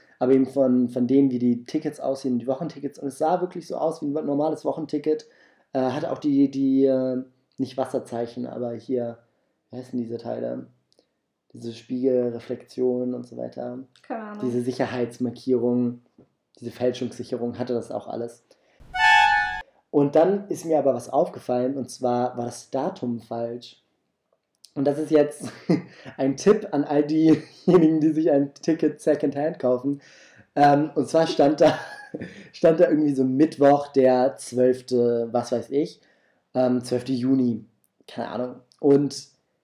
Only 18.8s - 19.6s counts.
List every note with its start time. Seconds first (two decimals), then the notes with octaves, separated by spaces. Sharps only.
18.94 F#5
18.99 A5
19.03 G#5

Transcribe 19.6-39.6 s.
Und dann ist mir aber was aufgefallen und zwar war das Datum falsch. Und das ist jetzt ein Tipp an all diejenigen, die sich ein Ticket Secondhand kaufen. Ähm, und zwar stand da, stand da irgendwie so Mittwoch, der 12., was weiß ich, ähm, 12. Juni, keine Ahnung. Und